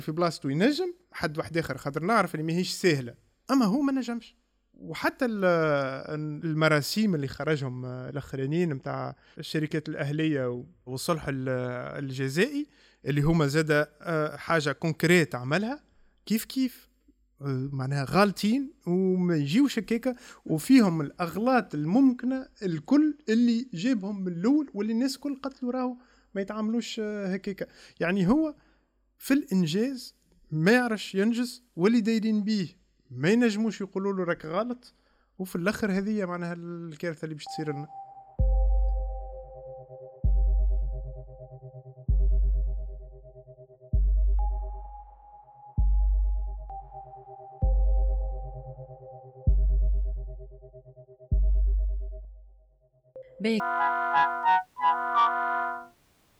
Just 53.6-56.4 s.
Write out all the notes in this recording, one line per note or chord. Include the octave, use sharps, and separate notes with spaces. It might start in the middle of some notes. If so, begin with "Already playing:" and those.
Already playing: B3 F4
G#5 B5
G#5 B5
F#5 A#5
B3 F4 G#5 B5
A#5 D6